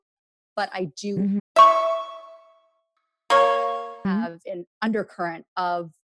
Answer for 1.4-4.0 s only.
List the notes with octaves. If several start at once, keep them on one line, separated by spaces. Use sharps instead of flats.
E5 C#6
A#3 C#5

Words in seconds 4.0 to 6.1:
have an undercurrent of